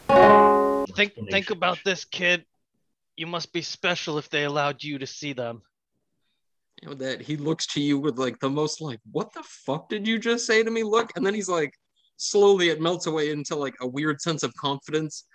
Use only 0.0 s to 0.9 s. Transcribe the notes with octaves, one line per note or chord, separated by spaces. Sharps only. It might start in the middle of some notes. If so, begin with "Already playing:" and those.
C#4
F#4
G#3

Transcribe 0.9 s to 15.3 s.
hey, think think about this, kid. You must be special if they allowed you to see them. You know, that he looks to you with like the most like, "What the fuck did you just say to me?" Look, and then he's like, slowly it melts away into like a weird sense of confidence.